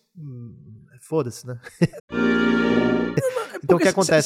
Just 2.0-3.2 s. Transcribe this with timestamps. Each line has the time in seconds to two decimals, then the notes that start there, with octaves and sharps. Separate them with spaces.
2.12 A#1 A#3 C4 C#4 G4 A#4 D5
2.69 B2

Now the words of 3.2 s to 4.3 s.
É então o que acontece?